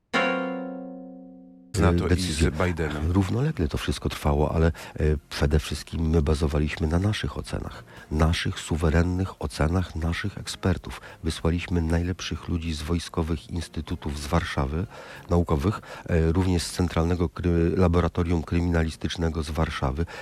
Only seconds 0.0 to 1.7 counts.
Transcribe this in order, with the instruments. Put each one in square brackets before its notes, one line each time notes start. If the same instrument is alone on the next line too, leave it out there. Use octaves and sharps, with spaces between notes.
[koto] F#3 C4 F4 A#4 B4 C#5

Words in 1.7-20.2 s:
Z e, NATO i decyzje. z Bidenem. Równolegle to wszystko trwało, ale przede wszystkim my bazowaliśmy na naszych ocenach, naszych suwerennych ocenach naszych ekspertów. Wysłaliśmy najlepszych ludzi z wojskowych instytutów z Warszawy, naukowych, również z Centralnego Kry Laboratorium Kryminalistycznego z Warszawy.